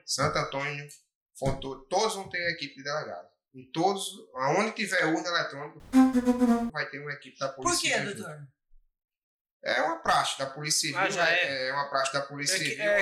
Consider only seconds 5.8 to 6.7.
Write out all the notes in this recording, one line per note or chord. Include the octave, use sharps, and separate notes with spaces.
C4
B3
B3
B3
A#3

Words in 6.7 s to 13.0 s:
vai ter uma equipe da Polícia Por quê, Civil. doutor? É uma praxe da Polícia Civil, Ah, já é, é. uma praxe da Polícia É Civil, é-